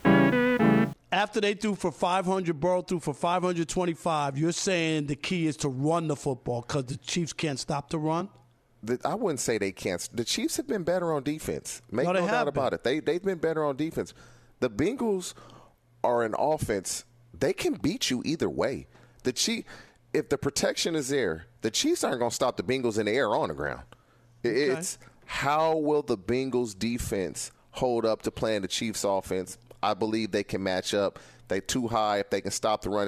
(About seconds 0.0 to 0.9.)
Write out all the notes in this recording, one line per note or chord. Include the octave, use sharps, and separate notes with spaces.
C#3 E3 G3 C#4
B3
C#3 E3 G3 A3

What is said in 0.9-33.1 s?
After they threw for 500, Burrow threw for 525. You're saying the key is to run the football because the Chiefs can't stop the run? The, I wouldn't say they can't. The Chiefs have been better on defense. Make No, no, doubt have about it. They they've been better on defense. The Bengals are an offense. They can beat you either way. The Chief, if the protection is there, the Chiefs aren't going to stop the Bengals in the air or on the ground. It- It's how will the Bengals defense hold up to playing the Chiefs offense? I believe they can match up. They too high if they can stop the run.